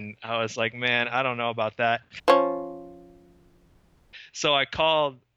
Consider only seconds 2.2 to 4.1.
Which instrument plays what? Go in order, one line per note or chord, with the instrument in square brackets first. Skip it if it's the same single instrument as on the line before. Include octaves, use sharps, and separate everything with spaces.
[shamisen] F3 C#4